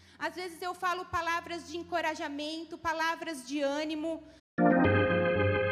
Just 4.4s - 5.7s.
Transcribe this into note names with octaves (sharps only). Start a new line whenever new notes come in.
F3 A#3 D4
C4 D#4
G2 G#4 C5
F3
G2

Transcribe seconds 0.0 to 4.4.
Às vezes eu falo palavras de encorajamento, palavras de ânimo,